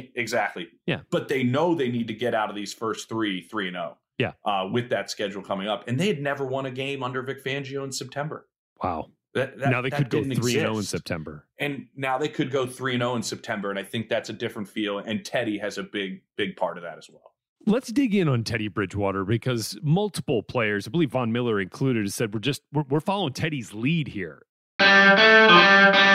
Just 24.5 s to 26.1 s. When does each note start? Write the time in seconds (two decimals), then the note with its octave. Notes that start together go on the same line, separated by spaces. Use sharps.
24.80 G3
25.18 A3
25.49 F3
25.56 G3
25.94 G3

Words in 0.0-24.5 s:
can exactly. Yeah. but they know they need to get out of these first three, three and zero Yeah. uh, with that schedule coming up. And they had never won a game under Vic Fangio in September. Wow. That, that- now they could go didn't 3 0 in. September. And now they could go 3 0 in September. And I think that's a different feel. And Teddy has a big, big part of that as well. Let's dig in on Teddy Bridgewater because multiple players, I believe Von Miller included, said we're just we're, we're following Teddy's lead here.